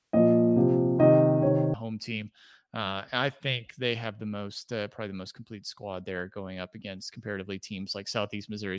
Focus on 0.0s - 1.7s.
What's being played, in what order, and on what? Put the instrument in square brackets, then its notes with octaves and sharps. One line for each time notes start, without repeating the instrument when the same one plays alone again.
[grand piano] A#2 F3 D#5
C3 F3
C3 D#3 D#5
C3 D#3 C#5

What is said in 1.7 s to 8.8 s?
home team. Uh, I think they have the most uh, probably the most complete squad there going up against comparatively teams like Southeast Missouri